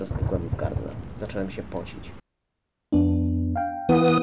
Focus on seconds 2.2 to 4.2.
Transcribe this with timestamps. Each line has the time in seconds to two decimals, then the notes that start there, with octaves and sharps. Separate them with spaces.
2.92 F2 B3 D4
3.56 F5 G5
3.89 E3 B3 D#6